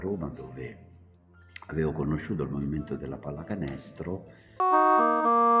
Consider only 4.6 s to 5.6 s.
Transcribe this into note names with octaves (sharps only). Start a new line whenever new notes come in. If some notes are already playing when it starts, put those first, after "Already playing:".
Already playing: F#4
D#4
A#3
A#3